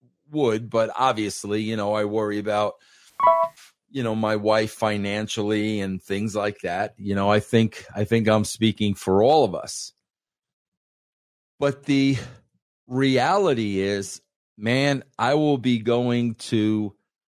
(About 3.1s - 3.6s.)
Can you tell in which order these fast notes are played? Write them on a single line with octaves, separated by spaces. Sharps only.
C#6 B5 E5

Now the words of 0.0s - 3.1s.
would, but obviously, you know, I worry about